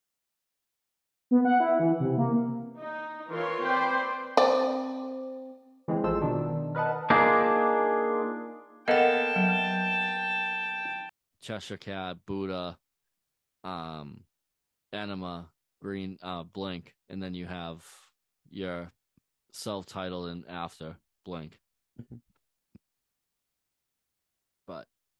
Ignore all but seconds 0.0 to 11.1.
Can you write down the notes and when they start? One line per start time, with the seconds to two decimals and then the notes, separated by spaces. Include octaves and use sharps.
1.31 B3
1.45 F#5
1.60 E4
1.80 E3
2.00 C3
2.18 A#3
2.77 D#4
3.30 E3 F4 A#4 C#5 C6
3.63 C4 B4 C5 D5 G5 C6
4.37 C4 D5
5.88 E3 G#3 C4
6.04 A1 F3 G#3 A4 C5 E6
6.21 B2 D#3 D4
6.75 A#4 B4 D#5 F#5 A5
7.10 A#3 D4 D#4 F4 G#4
8.88 A#3 B3 A4 D#5 F#5 G5 A5
9.36 F#3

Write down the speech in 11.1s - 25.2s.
Cheshire Cat, Buddha, um, Enema, Green, uh, Blink, and then you have your self-titled and after Blink. Mhm. But